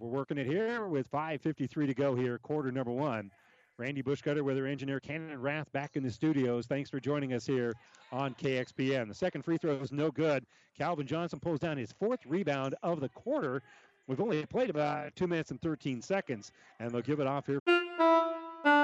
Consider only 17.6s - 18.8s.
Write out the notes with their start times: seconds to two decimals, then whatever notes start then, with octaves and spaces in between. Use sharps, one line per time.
17.68 F4
17.99 E4
18.65 D4